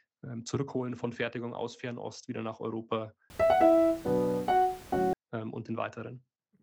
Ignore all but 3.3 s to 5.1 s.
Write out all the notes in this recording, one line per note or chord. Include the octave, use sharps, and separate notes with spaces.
E5
F#5
E4 E5
B2 F#3 B3 D4
F#4 F#5
A2 F#3 C#4 F#4 F#5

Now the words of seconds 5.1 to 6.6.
ähm, und den weiteren.